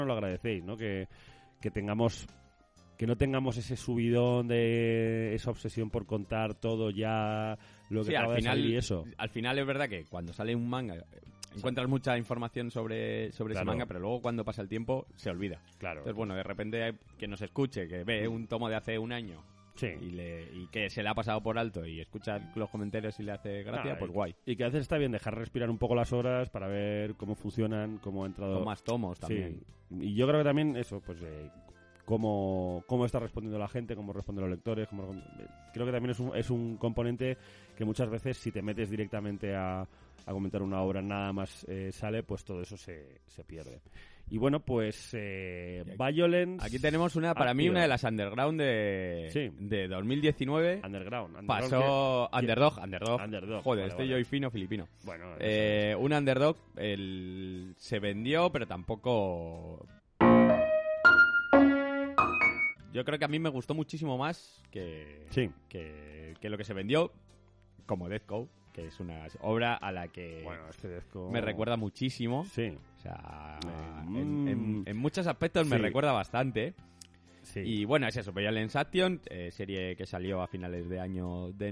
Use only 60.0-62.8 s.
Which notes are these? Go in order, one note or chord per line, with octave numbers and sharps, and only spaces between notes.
A#1
D#5
F6
C#4
D#6
C#7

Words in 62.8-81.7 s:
Yo creo que a mí me gustó muchísimo más que, Sí. que, que lo que se vendió como Death Code, que es una obra a la que bueno, este disco... me recuerda muchísimo. Sí, O sea, en, en- mm. en muchos aspectos me recuerda bastante. sí. Y bueno, es eso, Violence Action, eh, serie que salió a finales de año de